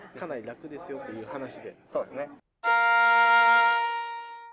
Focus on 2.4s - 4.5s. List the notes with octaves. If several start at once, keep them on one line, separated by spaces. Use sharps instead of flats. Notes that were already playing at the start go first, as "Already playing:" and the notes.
A#4 F5